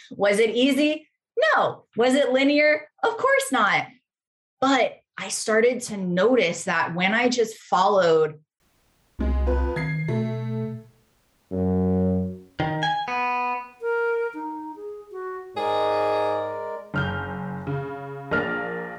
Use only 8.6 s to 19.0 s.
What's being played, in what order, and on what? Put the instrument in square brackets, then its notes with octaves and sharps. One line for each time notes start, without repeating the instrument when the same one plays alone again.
[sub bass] C2 [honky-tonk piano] B2 G#3
[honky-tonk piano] F2 B4
[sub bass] D#3 [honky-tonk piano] G#6 C7
[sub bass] B2 [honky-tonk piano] A3
[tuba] F#2
[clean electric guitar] D#3
G#5
B3
[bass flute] A#4
D#4
G#4
F#4
[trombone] G#2 [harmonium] G#3 A#4 D5 [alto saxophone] G#4
[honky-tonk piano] F#1 F6 G6
C#3
A#1 A#3 D5 F6